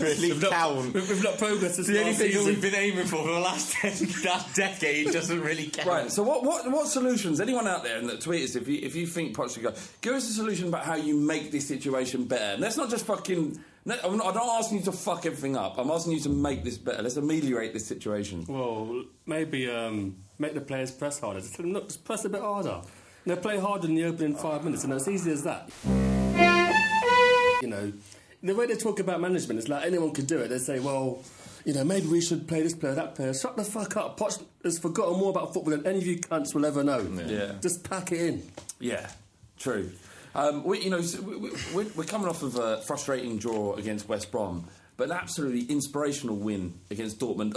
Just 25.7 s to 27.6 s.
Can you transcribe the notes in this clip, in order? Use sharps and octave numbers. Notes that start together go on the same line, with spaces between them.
C2
F4
A5
B4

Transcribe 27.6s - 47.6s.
You know, the way they talk about management is like anyone could do it. They say, well, you know, maybe we should play this player, that player. Shut the fuck up. Poch has forgotten more about football than any of you cunts will ever know. Yeah. Just pack it in. Yeah, true. Um, we, you know, so we, we, we're, we're coming off of a frustrating draw against West Brom, but an absolutely inspirational win against Dortmund.